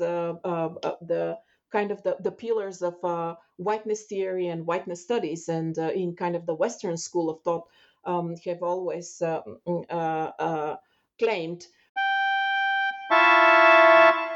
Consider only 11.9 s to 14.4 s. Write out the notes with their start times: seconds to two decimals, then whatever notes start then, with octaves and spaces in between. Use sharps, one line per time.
11.97 G5
13.11 E4 F4 E5 A5 C#6